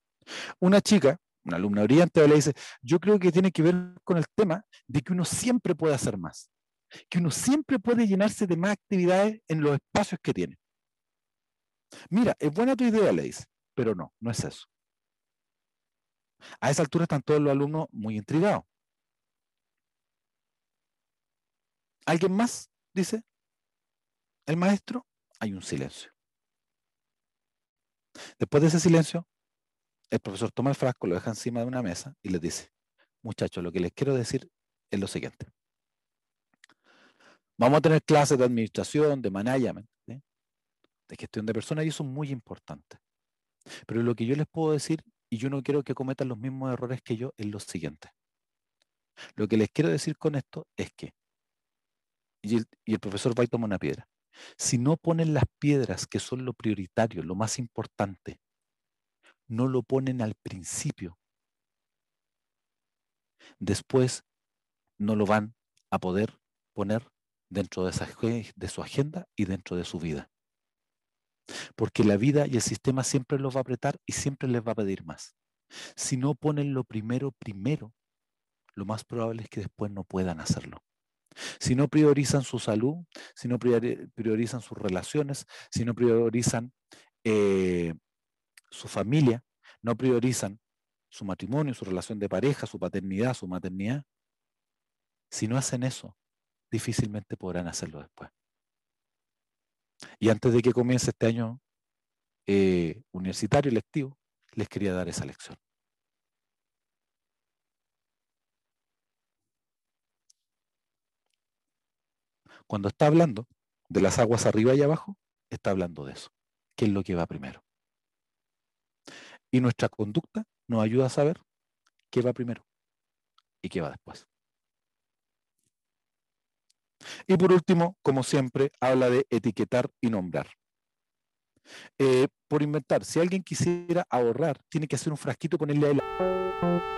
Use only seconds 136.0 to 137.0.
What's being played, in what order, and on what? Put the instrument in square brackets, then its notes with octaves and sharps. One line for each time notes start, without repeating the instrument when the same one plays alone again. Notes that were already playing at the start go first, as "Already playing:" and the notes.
Already playing: [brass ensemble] G4 A4
[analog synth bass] F#3
F3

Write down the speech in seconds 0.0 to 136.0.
Una chica, una alumna brillante, le dice, yo creo que tiene que ver con el tema de que uno siempre puede hacer más, que uno siempre puede llenarse de más actividades en los espacios que tiene. Mira, es buena tu idea, le dice, pero no, no es eso. A esa altura están todos los alumnos muy intrigados. ¿Alguien más? Dice. el maestro, hay un silencio. Después de ese silencio, el profesor toma el frasco, lo deja encima de una mesa y les dice, muchachos, lo que les quiero decir es lo siguiente. Vamos a tener clases de administración, de management, de gestión de personas y eso es muy importante. Pero lo que yo les puedo decir, y yo no quiero que cometan los mismos errores que yo, es lo siguiente. Lo que les quiero decir con esto es que, y el, profesor va y toma una piedra, si no ponen las piedras que son lo prioritario, lo más importante, no lo ponen al principio, después no lo van a poder poner dentro de, de su agenda y dentro de su vida. Porque la vida y el sistema siempre los va a apretar y siempre les va a pedir más. Si no ponen lo primero primero, lo más probable es que después no puedan hacerlo. Si no priorizan su salud, si no priorizan sus relaciones, si no priorizan eh, su familia, no priorizan su matrimonio, su relación de pareja, su paternidad, su maternidad, si no hacen eso, difícilmente podrán hacerlo después. Y antes de que comience este año eh, universitario lectivo, les quería dar esa lección. Cuando está hablando de las aguas arriba y abajo, está hablando de eso. ¿Qué es lo que va primero? Y nuestra conducta nos ayuda a saber qué va primero y qué va después. Y por último, como siempre, habla de etiquetar y nombrar. Eh, por inventar, si alguien quisiera ahorrar, tiene que hacer un frasquito y ponerle el